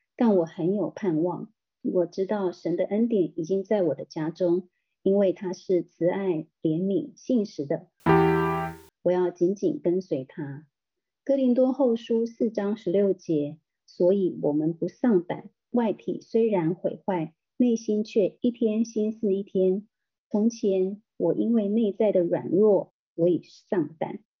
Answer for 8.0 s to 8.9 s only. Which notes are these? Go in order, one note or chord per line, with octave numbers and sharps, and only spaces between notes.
E2 E4 G4